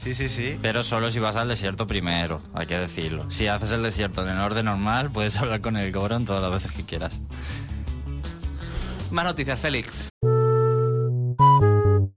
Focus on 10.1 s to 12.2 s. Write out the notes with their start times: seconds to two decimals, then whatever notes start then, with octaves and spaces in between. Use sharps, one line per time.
10.23 B2 A4
11.39 C#3 B5
11.61 G#2 G#4
11.85 G2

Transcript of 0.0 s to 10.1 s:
Sí, sí, sí. Pero solo si vas al desierto primero, hay que decirlo. Si haces el desierto en el orden normal, puedes hablar con el Goron todas las veces que quieras. Más noticias, Félix.